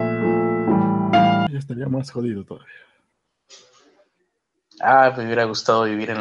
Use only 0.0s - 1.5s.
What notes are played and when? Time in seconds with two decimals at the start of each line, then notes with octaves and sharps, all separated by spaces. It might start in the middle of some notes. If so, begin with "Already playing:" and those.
Already playing: A#2 F3 A3 E5
0.21 A#2 F3 A3
0.67 A2 E3 G3
1.13 A2 E3 G3 F5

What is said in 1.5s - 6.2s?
ya estaría más jodido todavía. Ah, me hubiera gustado vivir en